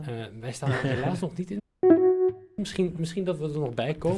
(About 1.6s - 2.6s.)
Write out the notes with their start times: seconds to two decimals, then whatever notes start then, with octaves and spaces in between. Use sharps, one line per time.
1.83 F#4
1.90 E4
1.97 F#4